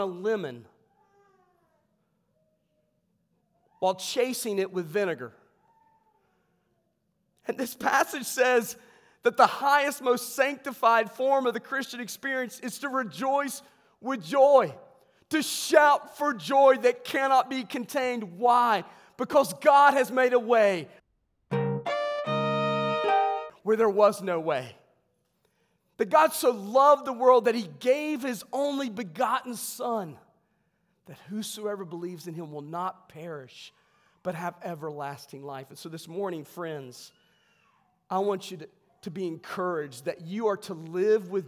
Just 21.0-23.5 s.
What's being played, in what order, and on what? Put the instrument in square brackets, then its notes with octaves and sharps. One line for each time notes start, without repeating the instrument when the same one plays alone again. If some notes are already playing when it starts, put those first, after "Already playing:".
[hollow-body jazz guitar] C#3 G3 A#4
[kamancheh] D5 [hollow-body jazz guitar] F5
[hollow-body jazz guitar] C#2 [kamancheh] A#4 D#5
[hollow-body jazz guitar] G#4 G5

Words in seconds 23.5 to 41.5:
where there was no way. That God so loved the world that he gave his only begotten Son, that whosoever believes in him will not perish, but have everlasting life. And so this morning, friends, I want you to to be encouraged, that you are to live with